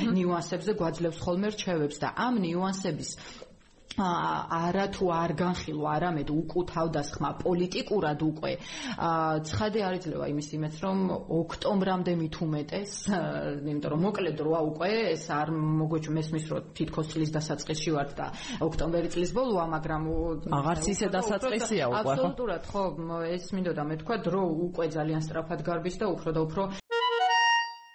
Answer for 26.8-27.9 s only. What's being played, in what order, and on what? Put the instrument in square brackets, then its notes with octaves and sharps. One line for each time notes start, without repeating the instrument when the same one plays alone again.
[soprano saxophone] A#4
B5
A#4
F#5
A#5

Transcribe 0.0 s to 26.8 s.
ნიუანსებზე გვაძლევს ხოლმე რჩევებს და ამ ნიუანსების არა თუ არ განხილვა, არამედ უკუთავდასხმა პოლიტიკურად უკვე. ცხადე არ იძლევა იმის იმეც, რომ ოქტომბრამდე მithumetes, იმიტომ რომ მოკლედ როა უკვე ეს არ მოგვეჭ მესმის რომ თითქოს წლის დასაწყისში ვართ და ოქტომბერი წლის ბოლოა, მაგრამ აღარც ისე დასაწყისია უკვე, აბსოლუტურად, ხო, ეს მინდოდა მე თქვა, დრო უკვე ძალიან სწრაფად გარბის და უფრო და უფრო